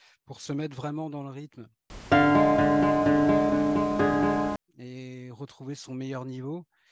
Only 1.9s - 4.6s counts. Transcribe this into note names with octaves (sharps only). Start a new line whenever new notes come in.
D3 F5
G#3
D3
G#3
D3
G#3
D3
G#3
D3 G#4
G#3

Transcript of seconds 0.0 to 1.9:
pour se mettre vraiment dans le rythme